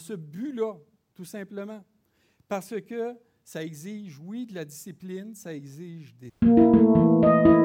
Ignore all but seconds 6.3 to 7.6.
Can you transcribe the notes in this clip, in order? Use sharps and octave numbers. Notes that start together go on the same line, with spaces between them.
A#3
E4
A3
E3
D#5
E4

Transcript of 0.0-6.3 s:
ce but-là, tout simplement. Parce que ça exige, oui, de la discipline, ça exige des